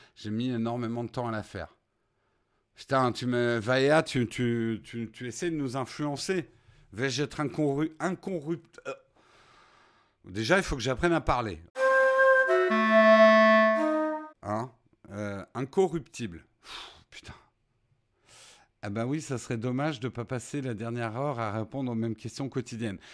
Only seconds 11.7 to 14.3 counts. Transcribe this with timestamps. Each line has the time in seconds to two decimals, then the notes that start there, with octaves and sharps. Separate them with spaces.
11.77 C5
12.48 F#4 E5
12.70 A3
13.76 D#4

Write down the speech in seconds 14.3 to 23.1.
Hein euh, incorruptible. putain. Ah ben oui, ça serait dommage de ne pas passer la dernière heure à répondre aux mêmes questions quotidiennes.